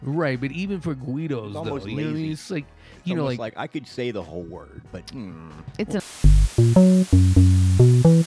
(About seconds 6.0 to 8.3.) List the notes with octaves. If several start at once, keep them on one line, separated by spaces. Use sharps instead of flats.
G1
A#2
F#3
F#2
F#2
B2
E3